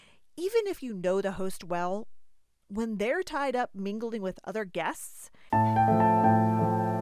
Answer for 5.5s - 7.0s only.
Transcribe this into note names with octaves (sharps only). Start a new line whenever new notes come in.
A2 A5
G5
F3 A3
A5
A2 G5
F3 A3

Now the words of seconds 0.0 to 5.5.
Even if you know the host well, when they're tied up mingling with other guests,